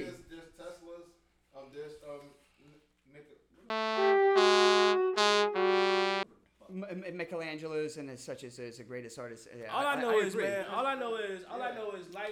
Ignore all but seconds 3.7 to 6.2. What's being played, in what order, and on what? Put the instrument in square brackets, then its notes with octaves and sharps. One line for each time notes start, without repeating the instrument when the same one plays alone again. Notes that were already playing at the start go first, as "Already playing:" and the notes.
Already playing: [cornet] A3
[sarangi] G4
[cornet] G#3 [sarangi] F#4
[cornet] G#3 [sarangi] G#4
[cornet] G3 [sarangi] F#4